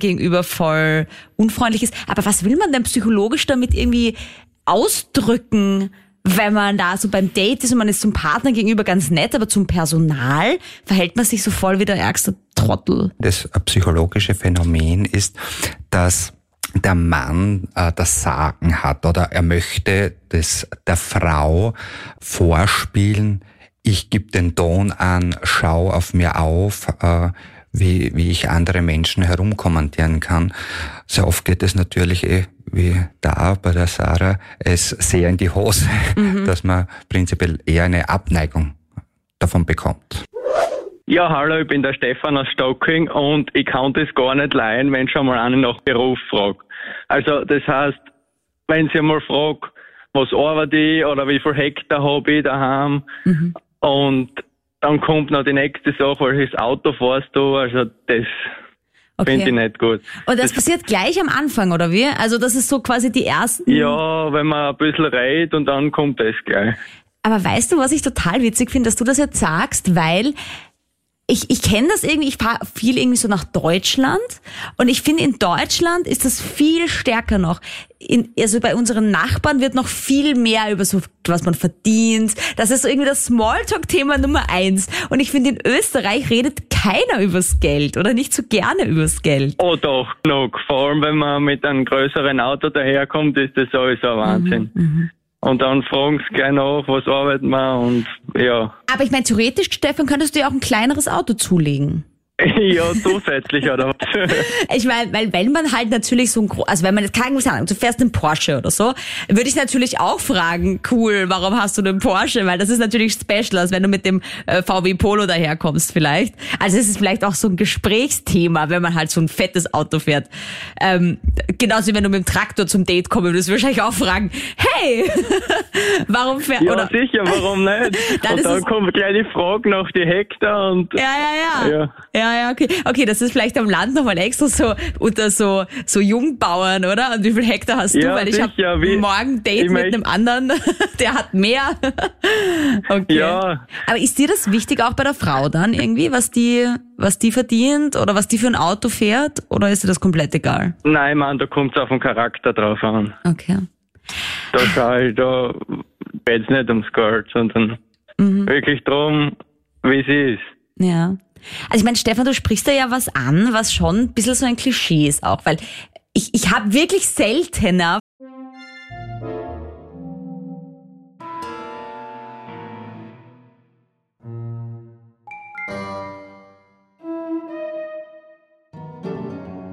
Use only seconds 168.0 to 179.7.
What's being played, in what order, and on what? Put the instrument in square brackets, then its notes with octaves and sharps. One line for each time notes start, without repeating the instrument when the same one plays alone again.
[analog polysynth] C4
F6 A6 C7
G#1 A#2 F5
C4 E4 F4 A4 C#5 D#5
D#2 A#3
[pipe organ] E3 F#3 C4
[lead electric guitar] B2 [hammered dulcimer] E4
[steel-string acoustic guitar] A#3 D4
[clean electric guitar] A2 E3 A#4
[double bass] A#2
[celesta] G#5 D7
F6 C7
[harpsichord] G2 G3
[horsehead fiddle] E4
D#5
[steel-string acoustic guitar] D#3 B3
A3 B3 C#4 D4 G4 A4
C3
C#4 D#4
F#2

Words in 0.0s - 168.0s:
gegenüber voll unfreundlich ist. Aber was will man denn psychologisch damit irgendwie ausdrücken? Wenn man da so beim Date ist und man ist zum Partner gegenüber ganz nett, aber zum Personal verhält man sich so voll wie der ärgste Trottel. Das psychologische Phänomen ist, dass der Mann äh, das Sagen hat oder er möchte das der Frau vorspielen, ich gebe den Ton an, schau auf mir auf, äh, wie, wie ich andere Menschen herumkommentieren kann. Sehr oft geht es natürlich eh, wie da bei der Sarah, es sehr in die Hose, dass man prinzipiell eher eine Abneigung davon bekommt. Ja, hallo, ich bin der Stefan aus Stocking und ich kann das gar nicht leihen, wenn schon mal einen nach Beruf fragt. Also, das heißt, wenn sie mal fragt, was arbeite ich oder wie viel Hektar habe ich daheim und dann kommt noch die nächste Sache, welches Auto fährst du, also das finde ich nicht gut. Und das passiert gleich am Anfang, oder wie? Also das ist so quasi die ersten. Ja, wenn man ein bisschen redet und dann kommt das gleich. Aber weißt du, was ich total witzig finde, dass du das jetzt sagst, weil ich, ich kenne das irgendwie, ich fahre viel irgendwie so nach Deutschland und ich finde, in Deutschland ist das viel stärker noch. In, also bei unseren Nachbarn wird noch viel mehr über so, was man verdient. Das ist so irgendwie das Smalltalk-Thema Nummer eins. Und ich finde, in Österreich redet keiner übers Geld oder nicht so gerne übers Geld. Oh doch, genug. Vor allem, wenn man mit einem größeren Auto daherkommt, ist das sowieso ein Wahnsinn. Und dann fragen sie gleich nach, was arbeiten wir und ja. Aber ich meine, theoretisch, Stefan, könntest du ja auch ein kleineres Auto zulegen. ja, zusätzlich oder was? Ich meine, weil wenn man halt natürlich so ein also wenn man jetzt keine Ahnung, du fährst einen Porsche oder so, würde ich natürlich auch fragen, cool, warum hast du einen Porsche? Weil das ist natürlich special, als wenn du mit dem äh, VW Polo daherkommst vielleicht. Also es ist vielleicht auch so ein Gesprächsthema, wenn man halt so ein fettes Auto fährt. Ähm, genauso wie wenn du mit dem Traktor zum Date kommst, würdest du wahrscheinlich auch fragen, hey, warum fährst ja, oder sicher, warum nicht? Dann und dann kommt gleich die Frage nach die Hektar und Ja, ja, ja. Ja. Ja, ja, okay. Okay, das ist vielleicht am Land nochmal extra so unter so, so Jungbauern, oder? Und wie viel Hektar hast du? Ja, Weil ich habe morgen Date mit einem anderen, der hat mehr. okay. Ja. Aber ist dir das wichtig auch bei der Frau dann irgendwie, was die, was die verdient oder was die für ein Auto fährt? Oder ist dir das komplett egal? nein, Mann, da kommt es auf den Charakter drauf an. Okay. Da schau ich, da geht's nicht ums Geld, sondern Mhm. wirklich darum, wie sie ist. Ja. Also ich meine, Stefan, du sprichst da ja was an, was schon ein bisschen so ein Klischee ist auch, weil ich, ich habe wirklich seltener